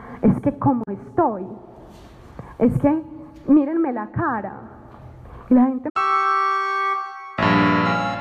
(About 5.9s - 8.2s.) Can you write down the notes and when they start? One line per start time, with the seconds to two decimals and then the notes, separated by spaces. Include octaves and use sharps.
5.96 G4 C#6 E6
7.38 A#1 G2 C#5 E5
7.85 C#4 F5 E6